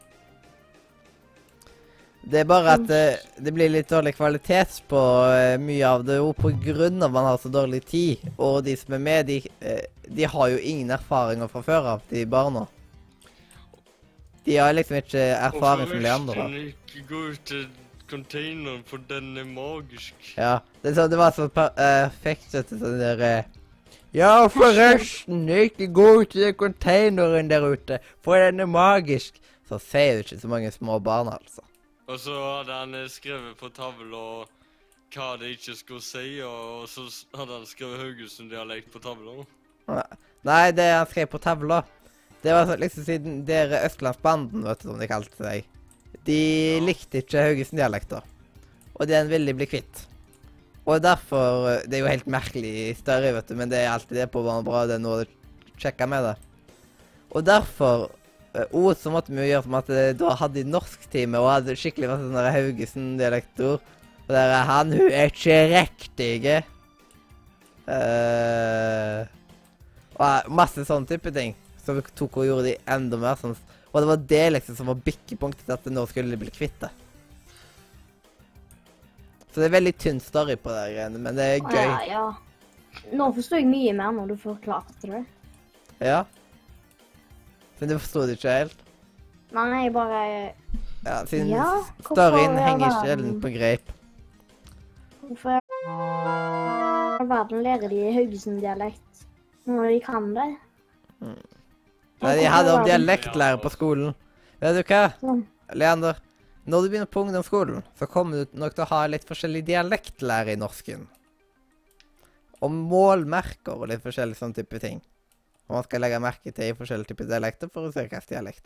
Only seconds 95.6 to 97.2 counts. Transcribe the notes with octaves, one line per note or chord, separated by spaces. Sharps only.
C5
E3
C5
E4 F5
F5
A#3
E5